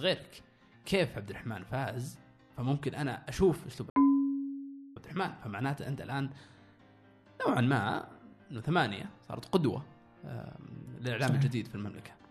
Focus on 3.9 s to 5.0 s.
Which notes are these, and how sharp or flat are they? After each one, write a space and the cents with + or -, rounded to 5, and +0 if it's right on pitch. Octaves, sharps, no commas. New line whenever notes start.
C#4 -5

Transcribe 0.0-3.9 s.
غيرك. كيف عبد الرحمن فاز؟ فممكن أنا أشوف أسلوب